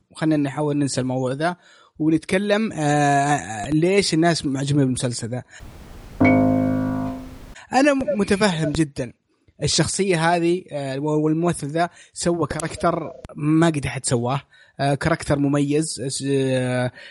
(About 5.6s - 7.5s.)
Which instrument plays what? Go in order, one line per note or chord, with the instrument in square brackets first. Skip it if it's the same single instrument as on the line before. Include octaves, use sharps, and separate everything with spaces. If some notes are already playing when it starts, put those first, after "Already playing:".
[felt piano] G#1 C#7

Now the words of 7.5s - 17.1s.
أنا متفهم جدا. الشخصية هذه آه، والممثل ذا سوى character ما قد أحد سواه آه، character مميز آه،